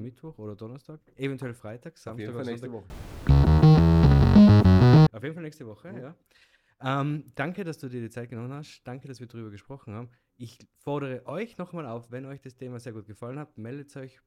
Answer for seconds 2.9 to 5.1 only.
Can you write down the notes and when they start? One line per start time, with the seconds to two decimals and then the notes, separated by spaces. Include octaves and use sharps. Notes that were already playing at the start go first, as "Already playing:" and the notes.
3.29 C#2
3.46 D#2
3.63 D#3
3.77 E2
4.03 C#2
4.21 F#1
4.35 G#3
4.49 G#2
4.64 F#2
4.81 B2
4.93 D#3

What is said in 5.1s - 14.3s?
Auf jeden Fall nächste Woche, mhm. ja. Ähm, danke, dass du dir die Zeit genommen hast. Danke, dass wir darüber gesprochen haben. Ich fordere euch nochmal auf, wenn euch das Thema sehr gut gefallen hat, meldet euch